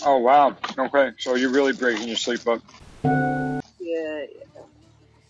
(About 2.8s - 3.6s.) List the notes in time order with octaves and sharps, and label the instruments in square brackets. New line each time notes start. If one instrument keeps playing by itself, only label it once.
[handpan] D3 C4 F#5